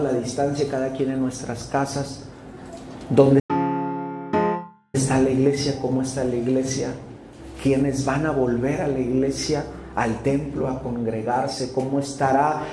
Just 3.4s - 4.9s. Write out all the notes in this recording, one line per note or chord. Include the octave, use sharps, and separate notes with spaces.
C#3 F3
F3 G#3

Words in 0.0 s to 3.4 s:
la distancia cada quien en nuestras casas, ¿dónde